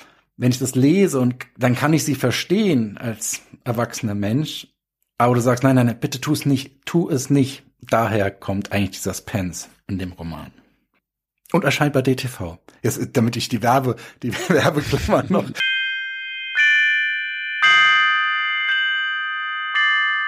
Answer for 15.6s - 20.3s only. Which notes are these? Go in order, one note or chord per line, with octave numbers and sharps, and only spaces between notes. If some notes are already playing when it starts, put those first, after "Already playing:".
Already playing: G6 C7 D#7 G7
F#6 A6 D7 F#7
D#6 G6 C7 F#7
G6 C7 F#7
D6 A6 C7 F#7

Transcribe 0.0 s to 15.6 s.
wenn ich das lese und dann kann ich sie verstehen als erwachsener Mensch. Aber du sagst, nein, nein, bitte tu es nicht, tu es nicht. Daher kommt eigentlich dieser Suspense in dem Roman. Und erscheint bei DTV. Jetzt, damit ich die Werbe, die Werbeklammer noch